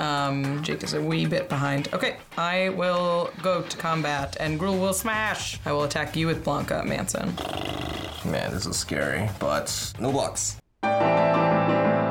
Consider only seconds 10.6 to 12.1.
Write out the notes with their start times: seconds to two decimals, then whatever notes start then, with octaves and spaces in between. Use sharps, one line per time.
10.83 A2 D5 G5
11.00 E3 G3 C4 E5 A5
11.17 A2 E5 A5
11.34 E3 G3 C4 A5 D6
11.51 A2
11.68 E3 G3 C4
11.85 A2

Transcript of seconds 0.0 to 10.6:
Um, Jake is a wee bit behind. Okay, I will go to combat and Gruul will smash. I will attack you with Blanka, Manson. Man, this is scary, but no blocks.